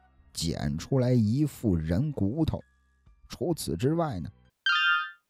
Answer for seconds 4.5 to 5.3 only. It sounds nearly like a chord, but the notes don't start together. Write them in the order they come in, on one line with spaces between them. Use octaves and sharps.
G6 F6 D#6 A6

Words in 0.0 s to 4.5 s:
捡出来一副人骨头，除此之外呢，